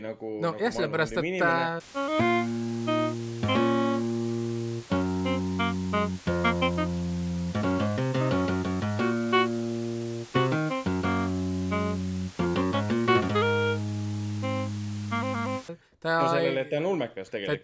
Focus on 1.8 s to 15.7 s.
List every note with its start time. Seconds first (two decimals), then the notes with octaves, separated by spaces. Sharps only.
1.95 C#4
2.08 D#4
2.19 A#2 F4
2.87 D#4
3.43 G#2
3.48 C4
3.55 A#2 C#4
4.91 F#2 C#4
5.25 C4
5.59 A#3
5.93 G#3
6.27 F2
6.44 A#3
6.61 C4
6.78 D#4
7.55 G#2
7.63 F#2 C#4
7.80 G#2
7.98 C3
8.14 C3
8.20 D#4
8.31 F#2 C#4
8.48 F#2
8.65 F#2
8.82 G#2
8.99 A#2 F#4
9.33 F#4
10.35 C3 F#4
10.52 D#3
10.70 C4
10.86 F#2
11.03 F#2 A#3
11.71 G#3
12.39 F2 A#3
12.56 F#2 C4
12.73 G#2 C#4
12.90 A#2
13.08 A#2 F#4
13.15 G#2
13.22 F#2
13.29 G#2
13.35 G#4
13.42 A#4
14.43 C4
15.11 A#3
15.22 C4
15.34 A#3
15.46 C4